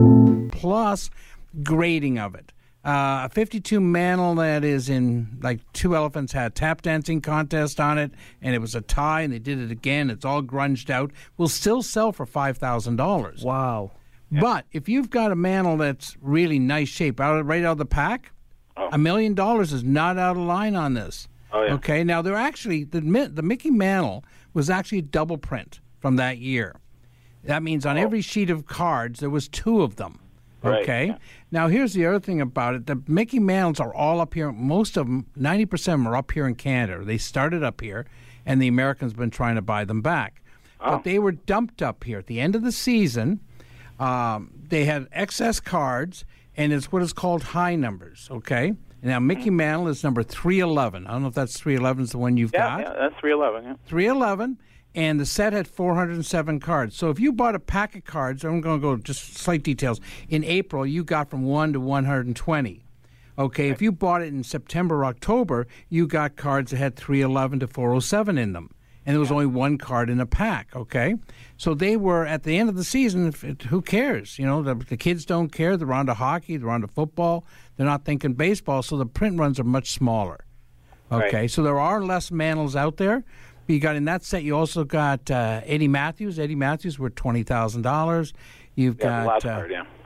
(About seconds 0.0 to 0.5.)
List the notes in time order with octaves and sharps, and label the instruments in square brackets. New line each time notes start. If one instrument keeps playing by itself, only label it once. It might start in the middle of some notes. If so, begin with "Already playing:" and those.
Already playing: [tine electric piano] A#2 A3 C4 F4 A4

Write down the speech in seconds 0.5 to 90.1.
Plus grading of it. Uh, a 52 Mantle that is in like two elephants had a tap dancing contest on it, and it was a tie, and they did it again. It's all grunged out. Will still sell for five thousand dollars. Wow. But if you've got a Mantle that's really nice shape, out of, right out of the pack, a million dollars is not out of line on this. Oh, yeah. Okay. Now they're actually the the Mickey Mantle was actually a double print from that year. That means on every sheet of cards there was two of them. Right, Okay. yeah. Now here's the other thing about it: the Mickey Mantles are all up here. Most of them, ninety percent, of them are up here in Canada. They started up here, and the Americans have been trying to buy them back. Oh. But they were dumped up here at the end of the season. Um, they had excess cards, and it's what is called high numbers. Okay. Now Mickey Mantle is number three eleven. I don't know if that's three eleven is the one you've Yeah, got. yeah, that's 311. Yeah. 311 and the set had 407 cards. So if you bought a pack of cards i'm going to go just slight details in april you got from 1 to 120 okay if you bought it in september or october you got cards that had 311 to 407 in them. And there was only one card in a pack okay? So they were at the end of the season who cares? You know the, the kids don't care. They're on to hockey they're on to football they're not thinking baseball so the print runs are much smaller. Okay, Right. so there are less Mantles out there. You got in that set. You also got uh, Eddie Mathews. Eddie Mathews worth twenty thousand dollars. You've Yeah, got uh, card, yeah.